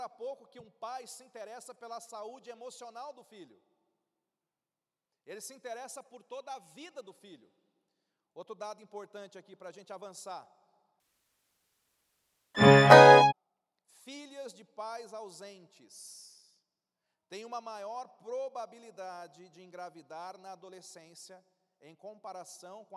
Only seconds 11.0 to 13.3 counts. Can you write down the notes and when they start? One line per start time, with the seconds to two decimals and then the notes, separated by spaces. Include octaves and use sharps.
12.57 C#3 G#3 A6
12.90 G#3 B3 D#4 G#4 B4 C#5 G#5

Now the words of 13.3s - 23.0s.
filhas de pais ausentes têm uma maior probabilidade de engravidar na adolescência em comparação com